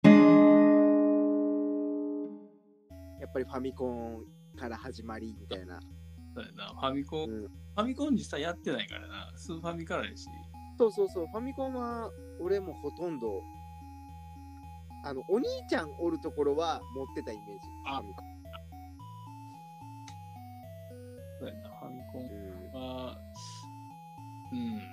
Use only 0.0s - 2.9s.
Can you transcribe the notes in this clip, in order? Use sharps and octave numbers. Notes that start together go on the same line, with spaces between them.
G#3 D4 D#5